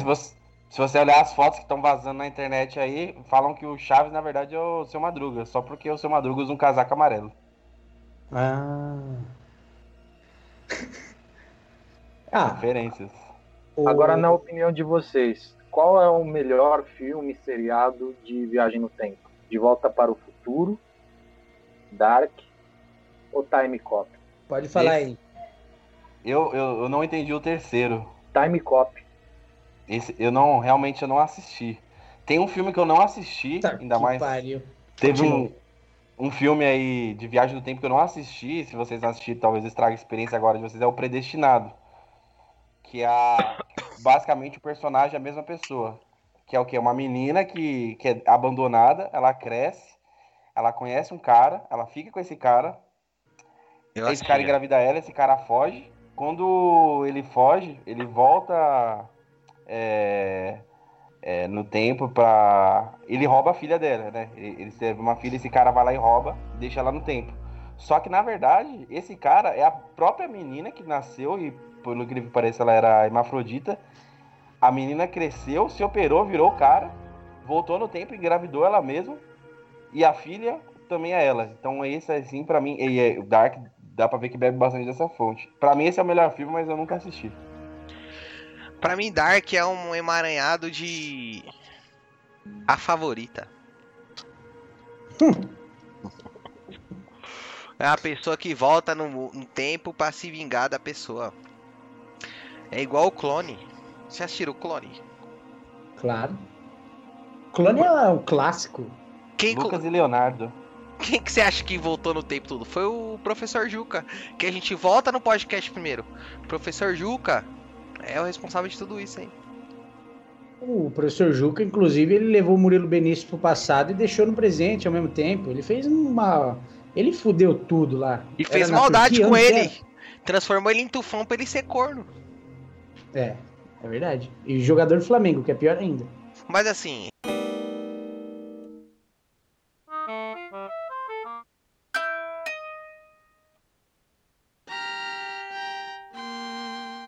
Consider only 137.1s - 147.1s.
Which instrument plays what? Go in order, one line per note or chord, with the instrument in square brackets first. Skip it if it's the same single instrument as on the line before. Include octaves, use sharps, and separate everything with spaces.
[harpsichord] G3 B3 [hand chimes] A3 D#4 A#4
[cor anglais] D#4
A3
F4
G3
E5
C5
A4
A#3
[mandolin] E4 G6
D#5
[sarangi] G4 [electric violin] A#5 F6
[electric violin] G5 A#5
[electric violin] A#3 C6 [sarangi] G5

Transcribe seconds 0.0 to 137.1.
você, se você olhar as fotos que estão vazando na internet aí, falam que o Chaves, na verdade, é o seu Madruga. Só porque o seu Madruga usa um casaco amarelo. Ah. ah, Referências. o- Agora, na opinião de vocês, qual é o melhor filme seriado de viagem no tempo? De Volta para o Futuro, Dark ou Time Cop? Pode falar Esse- aí. Eu, eu, eu não entendi o terceiro. Time Cop. Esse, eu não, realmente eu não assisti. Tem um filme que eu não assisti, Tá ainda mais. pariu. Teve Continua. um, um filme aí de viagem no tempo que eu não assisti. Se vocês não assistiram, talvez estrague a experiência agora de vocês. É o Predestinado. Que é a, basicamente o personagem é a mesma pessoa. Que é o que? Uma menina que, que é abandonada, ela cresce, ela conhece um cara, ela fica com esse cara, Eu esse cara engravida ela, esse cara foge. Quando ele foge, ele volta é, é, no tempo pra. Ele rouba a filha dela, né? Ele, ele teve uma filha, esse cara vai lá e rouba, deixa ela no tempo. Só que na verdade, esse cara é a própria menina que nasceu e, pelo que parece, ela era hermafrodita. A menina cresceu, se operou, virou cara, voltou no tempo, engravidou ela mesma. E a filha também é ela. Então esse assim, pra mim, e é- o Dark dá pra ver que bebe bastante dessa fonte. Pra mim esse é o melhor filme, mas eu nunca assisti. Pra mim, Dark é um emaranhado de. A favorita. É a pessoa que volta no, no tempo pra se vingar da pessoa. É igual o clone. Você assistiu o clone? Claro. Clone é um clássico. Quem, Lucas e Leonardo. quem que você acha que voltou no tempo tudo? Foi o professor Juca. Que a gente volta no podcast primeiro. O professor Juca é o responsável de tudo isso aí. O professor Juca, inclusive, ele levou o Murilo Benício pro passado e deixou no presente ao mesmo tempo. Ele fez uma. Ele fudeu tudo lá. E Era fez maldade Turquia, com onde ele. era? Transformou ele em tufão pra ele ser corno. É, é verdade. E jogador do Flamengo, que é pior ainda. Mas assim,